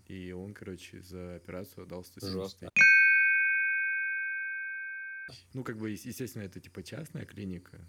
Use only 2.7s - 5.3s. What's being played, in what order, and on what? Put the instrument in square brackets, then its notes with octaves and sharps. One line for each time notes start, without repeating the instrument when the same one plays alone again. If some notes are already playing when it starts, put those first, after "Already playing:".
[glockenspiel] G6 C#7 D#7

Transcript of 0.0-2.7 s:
И он, короче, за операцию отдал 170 Жестко.